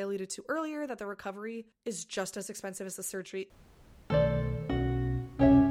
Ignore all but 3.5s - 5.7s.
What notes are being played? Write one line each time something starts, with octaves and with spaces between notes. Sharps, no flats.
B1 D#3 A3 A4 C5 D5
B1 C#4 F#4
E1 C2 C#4 G4 C#5 E5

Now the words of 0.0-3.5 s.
alluded to earlier, that the recovery is just as expensive as the surgery